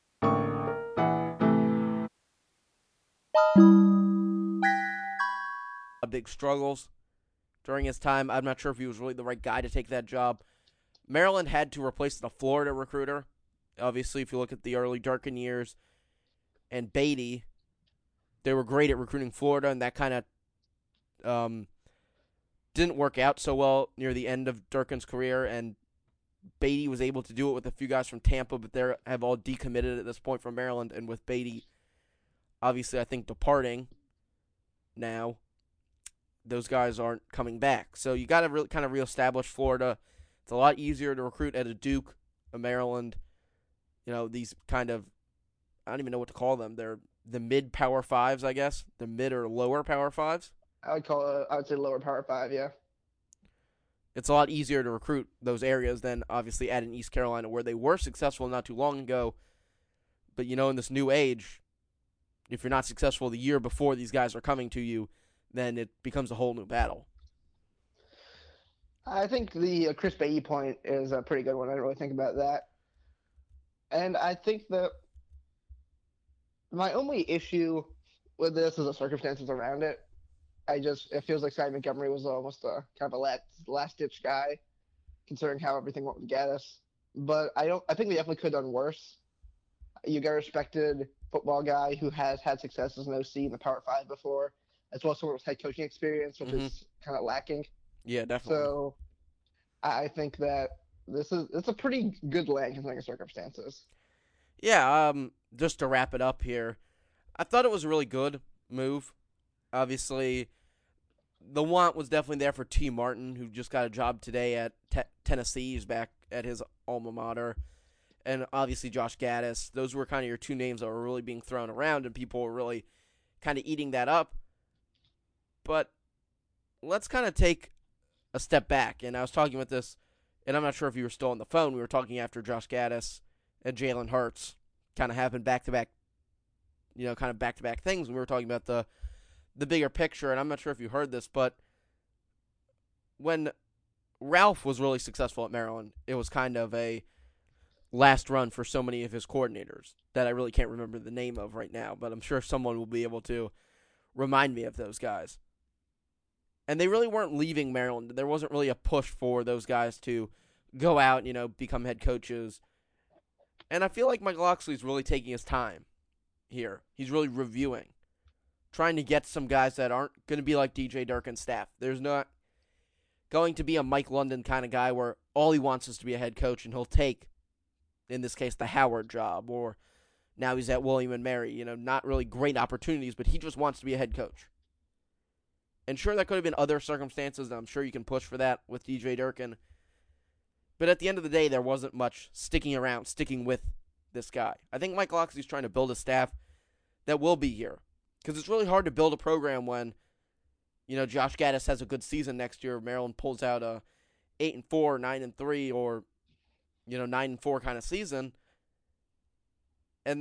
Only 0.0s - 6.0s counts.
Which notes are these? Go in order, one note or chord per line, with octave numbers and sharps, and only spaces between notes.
A1 D3 A#3 C#6
A#4
A#1 E3 F#5
A2 C3 E3 A3
D#5 A5 B5 D#6 F6
G3 E4 D#6
G5 F#6 G#6 A#6 B6
B5 C#6 G6 G#6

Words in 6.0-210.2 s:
of big struggles during his time. I'm not sure if he was really the right guy to take that job. Maryland had to replace the Florida recruiter. Obviously, if you look at the early Durkin years and Beatty, they were great at recruiting Florida, and that kind of um, didn't work out so well near the end of Durkin's career. And Beatty was able to do it with a few guys from Tampa, but they have all decommitted at this point from Maryland. And with Beatty, obviously, I think departing now, those guys aren't coming back. So you got to really kind of reestablish Florida. It's a lot easier to recruit at a Duke, a Maryland. You know these kind of, I don't even know what to call them. They're the mid power fives, I guess, the mid or lower power fives. I would call it. I would say lower power five. Yeah. It's a lot easier to recruit those areas than obviously at in East Carolina, where they were successful not too long ago. But you know, in this new age, if you're not successful the year before these guys are coming to you, then it becomes a whole new battle. I think the uh, Chris Beatty point is a pretty good one. I didn't really think about that. And I think that my only issue with this is the circumstances around it. I just it feels like Simon Montgomery was almost a kind of a last last ditch guy, considering how everything went with Gattis. But I don't. I think they definitely could have done worse. You got a respected football guy who has had success as an OC in the Power Five before, as well as someone with head coaching experience, which Mhm. is kind of lacking. Yeah, definitely. So I I think that this is it's a pretty good land considering the circumstances. Yeah, um, just to wrap it up here, I thought it was a really good move. Obviously, the want was definitely there for Tee Martin, who just got a job today at te- Tennessee. He's back at his alma mater. And obviously, Josh Gattis. Those were kind of your two names that were really being thrown around, and people were really kind of eating that up. But let's kind of take a step back. And I was talking with this, and I'm not sure if you were still on the phone. We were talking after Josh Gattis and Jalen Hurts kind of happened back to back, you know, kind of back to back things. We were talking about the the bigger picture, and I'm not sure if you heard this, but when Ralph was really successful at Maryland, it was kind of a last run for so many of his coordinators that I really can't remember the name of right now, but I'm sure someone will be able to remind me of those guys. And they really weren't leaving Maryland. There wasn't really a push for those guys to go out, you know, become head coaches. And I feel like Mike Locksley's really taking his time here. He's really reviewing, trying to get some guys that aren't going to be like DJ Durkin's staff. There's not going to be a Mike London kind of guy where all he wants is to be a head coach and he'll take, in this case, the Howard job or now he's at William and Mary. You know, not really great opportunities, but he just wants to be a head coach. And sure, there could have been other circumstances, and I'm sure you can push for that with DJ Durkin. But at the end of the day, there wasn't much sticking around, sticking with this guy. I think Mike Locksley's trying to build a staff that will be here. Because it's really hard to build a program when, you know, Josh Gattis has a good season next year. Maryland pulls out a eight and four, nine and three, or you know, nine and four kind of season. And